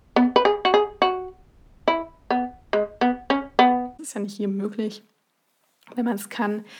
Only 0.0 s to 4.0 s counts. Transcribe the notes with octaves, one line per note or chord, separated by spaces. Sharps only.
B3
B4
G#4
F#4
G#4
F#4
E4
B3
G#3
B3
C#4
B3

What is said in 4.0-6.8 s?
Ist ja nicht jedem möglich. Wenn man es kann,